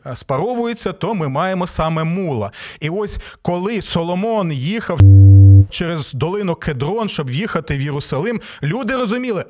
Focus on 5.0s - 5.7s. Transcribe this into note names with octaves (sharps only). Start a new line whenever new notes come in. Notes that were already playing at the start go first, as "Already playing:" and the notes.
Already playing: G2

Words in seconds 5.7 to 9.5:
через долину Кедрон, щоб їхати в Єрусалим, люди розуміли,